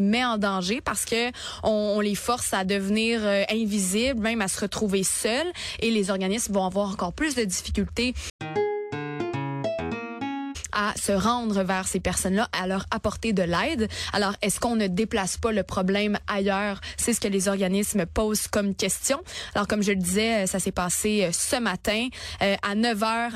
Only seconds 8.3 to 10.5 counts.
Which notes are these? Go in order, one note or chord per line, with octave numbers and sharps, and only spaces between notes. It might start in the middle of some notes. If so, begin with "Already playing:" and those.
D#3
G#4
D3
F4
C#3
E5
E2
A#3
C#4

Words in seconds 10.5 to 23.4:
à se rendre vers ces personnes-là, à leur apporter de l'aide. Alors, est-ce qu'on ne déplace pas le problème ailleurs? C'est ce que les organismes posent comme question. Alors, comme je le disais, ça s'est passé euh, ce matin euh, à 9 heures.